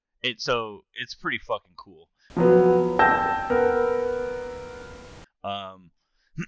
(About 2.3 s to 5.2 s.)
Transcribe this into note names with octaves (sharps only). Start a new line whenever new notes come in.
F3 F#3 B3
G5 A5 E6 G6 A#6
B3 A#4